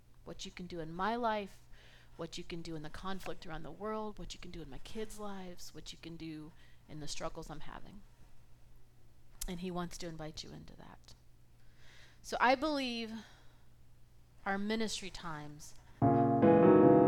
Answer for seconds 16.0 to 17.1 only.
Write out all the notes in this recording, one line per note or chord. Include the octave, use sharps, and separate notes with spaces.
A#2 C#3
E3 G#3
D#3 F#3
C#3 E3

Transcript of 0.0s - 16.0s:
What you can do in my life, what you can do in the conflict around the world, what you can do in my kids' lives, what you can do in the struggles I'm having. And He wants to invite you into that. So I believe our ministry times